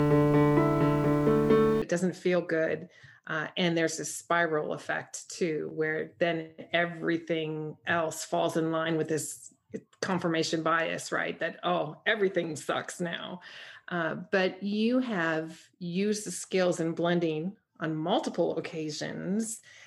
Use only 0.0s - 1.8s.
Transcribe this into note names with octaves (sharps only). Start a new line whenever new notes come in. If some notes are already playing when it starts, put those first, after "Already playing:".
Already playing: D3
D3
D3
E4
D3
D3
A3
A3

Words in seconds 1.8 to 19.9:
It doesn't feel good. Uh, and there's a spiral effect too, where then everything else falls in line with this confirmation bias, right? That, oh, everything sucks now. Uh, but you have used the skills in blending on multiple occasions